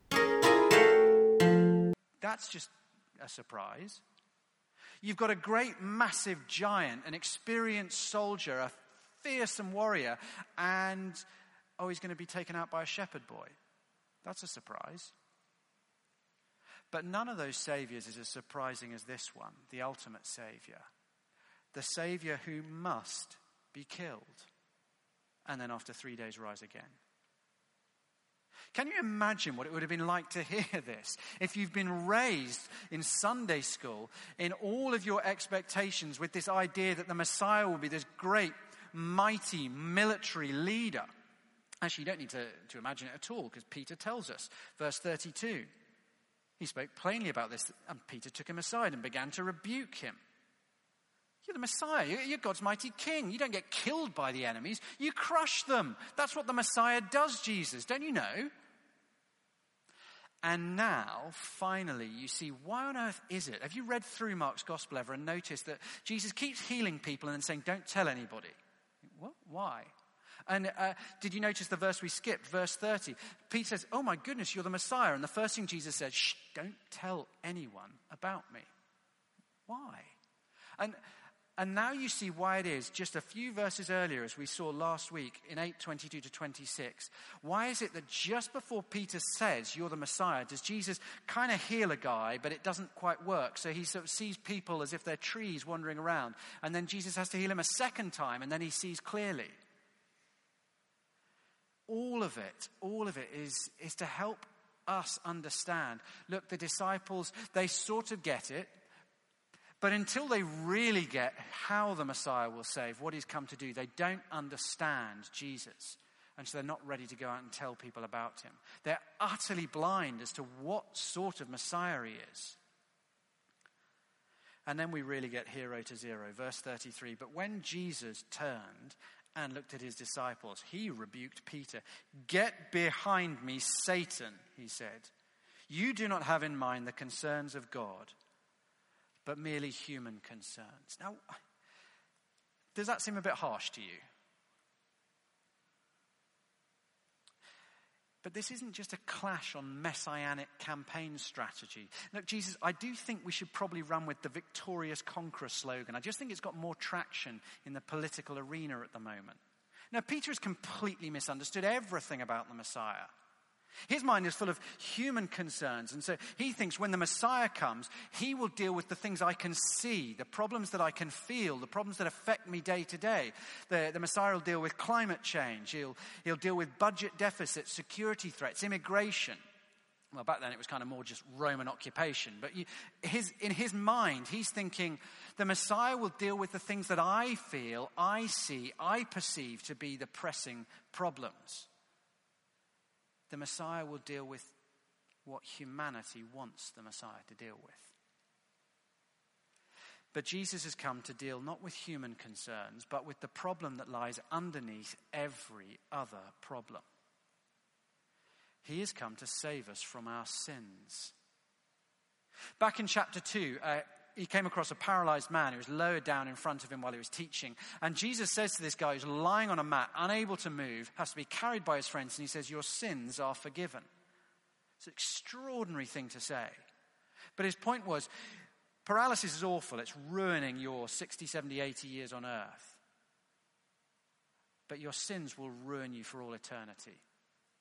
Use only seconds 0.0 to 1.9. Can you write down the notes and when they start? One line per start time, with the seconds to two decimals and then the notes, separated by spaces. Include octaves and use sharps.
0.11 C#4 G#4 A#4
0.42 E4 F4 G#4 A#4 D5 G#5
0.71 A3 F#4 C#5 F5 G5
1.40 F3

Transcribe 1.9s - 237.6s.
that's just a surprise. You've got a great, massive giant, an experienced soldier, a fearsome warrior, and oh, he's going to be taken out by a shepherd boy. That's a surprise. But none of those saviors is as surprising as this one, the ultimate savior. The savior who must be killed and then after three days rise again. Can you imagine what it would have been like to hear this? If you've been raised in Sunday school in all of your expectations with this idea that the Messiah will be this great, mighty military leader. Actually, you don't need to, to imagine it at all because Peter tells us. Verse 32. He spoke plainly about this and Peter took him aside and began to rebuke him. You're the Messiah. You're God's mighty king. You don't get killed by the enemies. You crush them. That's what the Messiah does, Jesus. Don't you know? And now, finally, you see, why on earth is it? Have you read through Mark's gospel ever and noticed that Jesus keeps healing people and then saying, don't tell anybody? What? Why? And uh, did you notice the verse we skipped, verse 30? Peter says, Oh my goodness, you're the Messiah. And the first thing Jesus says, Shh, don't tell anyone about me. Why? And and now you see why it is, just a few verses earlier, as we saw last week in 822 to 26, why is it that just before Peter says, You're the Messiah, does Jesus kind of heal a guy, but it doesn't quite work? So he sort of sees people as if they're trees wandering around. And then Jesus has to heal him a second time, and then he sees clearly. All of it, all of it is, is to help us understand. Look, the disciples, they sort of get it but until they really get how the Messiah will save, what he's come to do, they don't understand Jesus. And so they're not ready to go out and tell people about him. They're utterly blind as to what sort of Messiah he is. And then we really get hero to zero. Verse 33 But when Jesus turned and looked at his disciples, he rebuked Peter. Get behind me, Satan, he said. You do not have in mind the concerns of God but merely human concerns. Now, does that seem a bit harsh to you? But this isn't just a clash on messianic campaign strategy. Look, Jesus, I do think we should probably run with the victorious conqueror slogan. I just think it's got more traction in the political arena at the moment. Now, Peter has completely misunderstood everything about the Messiah. His mind is full of human concerns. And so he thinks when the Messiah comes, he will deal with the things I can see, the problems that I can feel, the problems that affect me day to day. The, the Messiah will deal with climate change. He'll, he'll deal with budget deficits, security threats, immigration. Well, back then it was kind of more just Roman occupation. But you, his, in his mind, he's thinking the Messiah will deal with the things that I feel, I see, I perceive to be the pressing problems the Messiah will deal with what humanity wants the Messiah to deal with. But Jesus has come to deal not with human concerns, but with the problem that lies underneath every other problem. He has come to save us from our sins. Back in chapter 2, uh, he came across a paralyzed man who was lowered down in front of him while he was teaching. And Jesus says to this guy who's lying on a mat, unable to move, has to be carried by his friends, and he says, Your sins are forgiven. It's an extraordinary thing to say. But his point was paralysis is awful, it's ruining your 60, 70, 80 years on earth. But your sins will ruin you for all eternity.